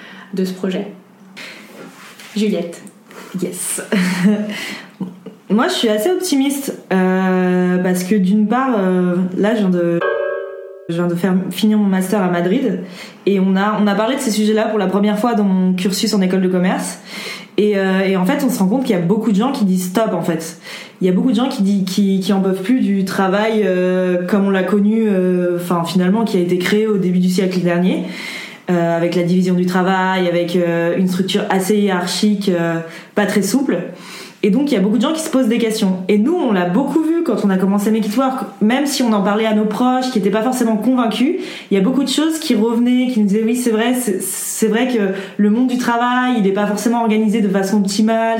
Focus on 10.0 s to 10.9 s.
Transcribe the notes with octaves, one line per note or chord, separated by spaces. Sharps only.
F#4 G4 A4 A#4 C#5 D5